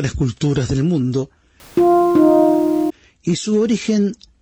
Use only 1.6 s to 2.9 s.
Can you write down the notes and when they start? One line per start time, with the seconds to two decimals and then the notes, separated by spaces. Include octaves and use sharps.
1.77 F4
2.15 D#4